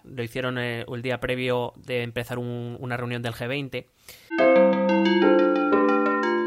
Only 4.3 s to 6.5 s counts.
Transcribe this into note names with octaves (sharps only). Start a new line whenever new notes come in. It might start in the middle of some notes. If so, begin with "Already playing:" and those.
Already playing: E4
C4 C5 E5
G3
G3
E4
F4
D4 A4 C5
D4
D4
A3 G4 B4
D4
A3
F4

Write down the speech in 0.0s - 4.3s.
Lo hicieron eh, el día previo de empezar un- una reunión del G20.